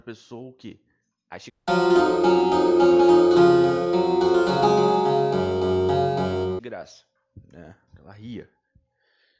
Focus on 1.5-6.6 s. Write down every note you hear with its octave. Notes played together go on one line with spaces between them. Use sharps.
F3 F#3 F4
F4
F2 D#4
F#3 C#4
F2 D#4
F2 C#4
C#4
F2 D#4
F#4
C#3 F3 F4
F2
F#3
F2 F#4
F4
C#3 F#3 F#4
G#3 G#4
F#3
C#3
F#2
F#2
C#3
F#2